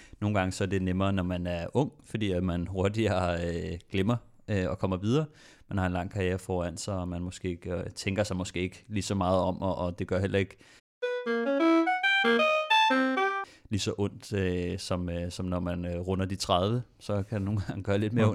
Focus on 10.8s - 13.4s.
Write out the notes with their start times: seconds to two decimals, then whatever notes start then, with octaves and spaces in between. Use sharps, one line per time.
11.03 B4
11.26 A#3
11.46 C#4
11.60 E4
11.87 F#5
12.03 G5
12.24 A#3
12.39 D#5
12.70 A5
12.90 C4
13.17 G4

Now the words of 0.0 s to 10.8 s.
Nogle gange så er det nemmere, når man er ung, fordi at man hurtigere øh, glemmer øh, og kommer videre. Man har en lang karriere foran sig, og man måske ikke, øh, tænker sig måske ikke lige så meget om, og, og det gør heller ikke